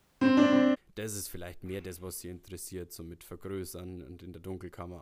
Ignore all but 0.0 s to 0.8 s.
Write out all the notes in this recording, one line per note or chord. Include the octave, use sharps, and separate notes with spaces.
C4
D4
C4